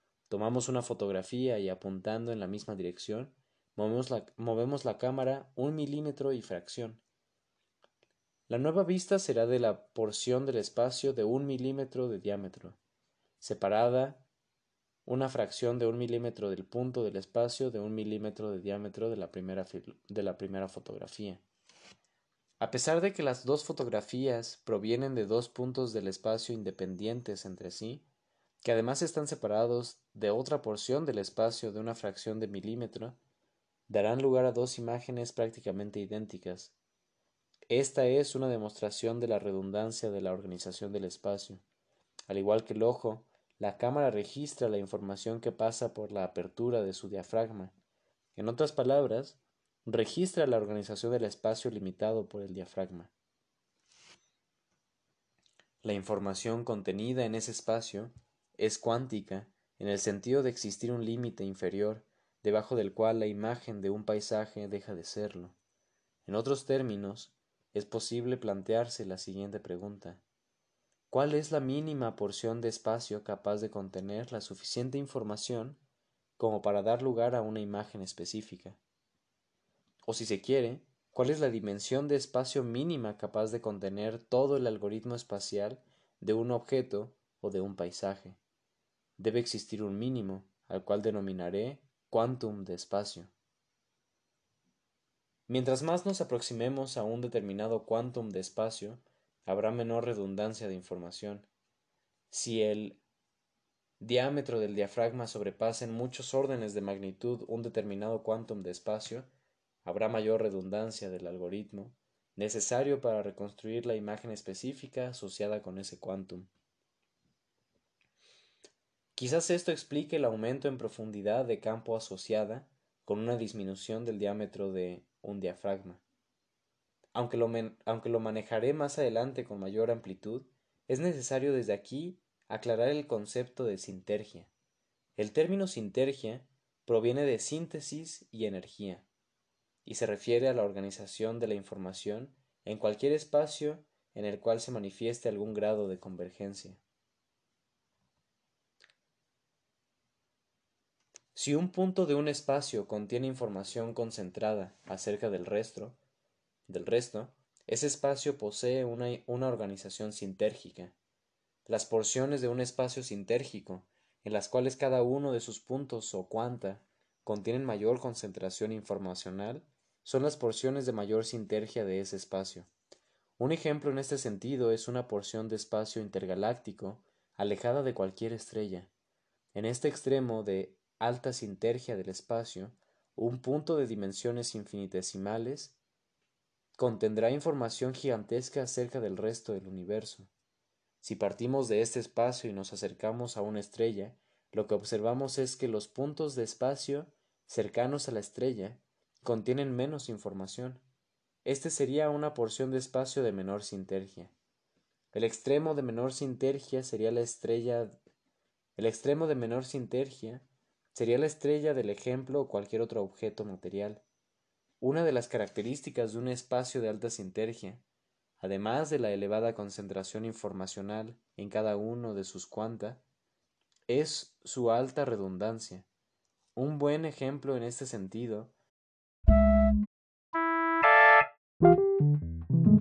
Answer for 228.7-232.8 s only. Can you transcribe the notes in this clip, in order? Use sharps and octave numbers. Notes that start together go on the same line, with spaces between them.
C2 G#3 E5
E4
A4 D5 E5 F5 G#5 A5
C2 E3 F4 G4 F5
G4
D3
E2
C3 E3
G2 B2 D#3 G#3 A3